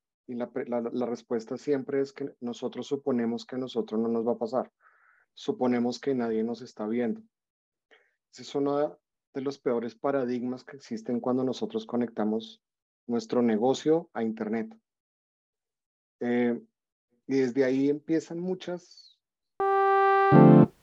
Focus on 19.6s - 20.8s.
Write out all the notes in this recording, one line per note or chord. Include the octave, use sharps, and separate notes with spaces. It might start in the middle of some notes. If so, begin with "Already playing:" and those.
Already playing: G4
D3 F3 A3 C4